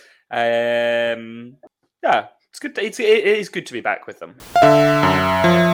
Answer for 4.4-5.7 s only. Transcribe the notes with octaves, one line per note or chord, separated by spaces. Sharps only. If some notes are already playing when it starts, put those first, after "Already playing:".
F5
D3 E5
F#2
F3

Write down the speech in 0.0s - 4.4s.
Um, yeah, it's good. To, it's, it is good to be back with them.